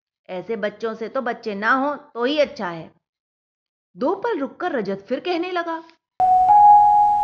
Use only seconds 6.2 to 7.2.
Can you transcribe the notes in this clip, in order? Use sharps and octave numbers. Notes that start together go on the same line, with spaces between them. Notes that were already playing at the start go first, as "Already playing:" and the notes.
Already playing: F#5
G#5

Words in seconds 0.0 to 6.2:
ऐसे बच्चों से तो बच्चे ना हो तो ही अच्छा है। दो पल रुककर रजत फिर कहने लगा,